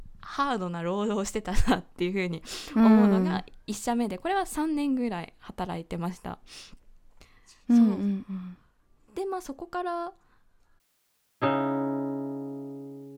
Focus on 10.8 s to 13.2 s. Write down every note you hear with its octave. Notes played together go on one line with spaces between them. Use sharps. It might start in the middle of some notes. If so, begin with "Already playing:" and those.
C#3 D#4 E4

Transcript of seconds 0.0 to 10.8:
ハードな労働をしてたなっていうふうに 思うのが1社目でこれは3年ぐらい働いてました。うんそううん。う。んでまあそこから、